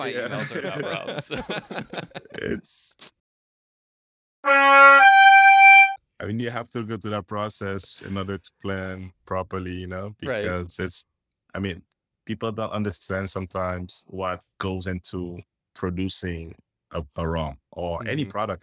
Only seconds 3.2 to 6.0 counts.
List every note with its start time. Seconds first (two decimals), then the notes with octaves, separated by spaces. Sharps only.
4.46 C#4
4.99 G5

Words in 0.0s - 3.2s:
my yeah. emails are about rum. So. It's,